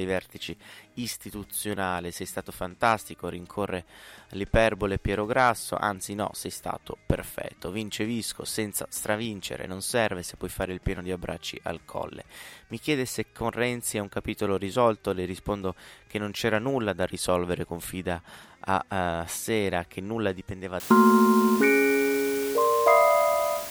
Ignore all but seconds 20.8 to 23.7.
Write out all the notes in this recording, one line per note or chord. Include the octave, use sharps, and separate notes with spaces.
A3 A#3 F#4 A#5 C6 F6
C#4 G#4 F#6 A#6 C#7 D7
A#4 D5 C6
D5 E5 F5 B5 D#6 C7